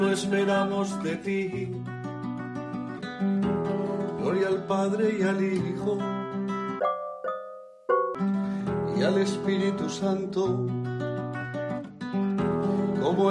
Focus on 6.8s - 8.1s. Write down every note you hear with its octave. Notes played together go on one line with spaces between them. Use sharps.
C5 D5 F5 F#5 D6
C5 D#5 D#6
F#4 G4 B4 C5 F#5 C#6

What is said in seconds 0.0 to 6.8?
lo esperamos de ti. Gloria al Padre y al Hijo